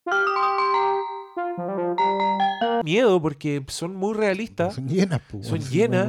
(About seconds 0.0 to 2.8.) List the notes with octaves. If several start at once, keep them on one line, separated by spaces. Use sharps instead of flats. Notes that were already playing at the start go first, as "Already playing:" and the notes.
F4
G4 F6
D#6
C6
D#6
C6
A#5
F4
F3
G3
F3
G3 A#5
A#5
G5
A#3 F5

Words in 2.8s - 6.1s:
miedo porque son muy realistas. Son llenas, po, Son llenas.